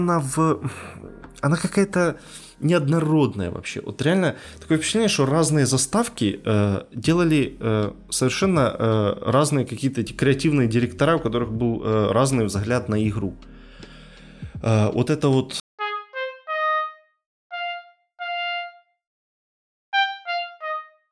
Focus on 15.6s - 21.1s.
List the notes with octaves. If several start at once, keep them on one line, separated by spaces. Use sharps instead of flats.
G#4
C5
D#5
F5
F5
G5
F5
D#5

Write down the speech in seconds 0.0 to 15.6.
она в... Она какая-то неоднородная вообще. Вот реально такое впечатление, что разные заставки э, делали э, совершенно э, разные какие-то эти креативные директора, у которых был э, разный взгляд на игру. Э, вот это вот